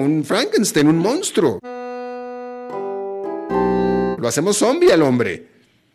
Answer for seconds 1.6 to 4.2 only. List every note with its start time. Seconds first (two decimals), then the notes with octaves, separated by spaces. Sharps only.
1.64 B3
2.70 G3 B4
3.24 E4 G#4
3.50 B1 G4 C5 A5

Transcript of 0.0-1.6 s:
Un Frankenstein, un monstruo.